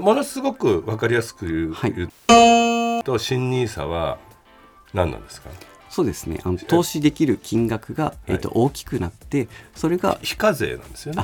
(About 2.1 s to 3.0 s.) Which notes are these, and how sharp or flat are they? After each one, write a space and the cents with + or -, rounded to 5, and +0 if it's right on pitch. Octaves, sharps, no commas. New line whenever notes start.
A#3 +0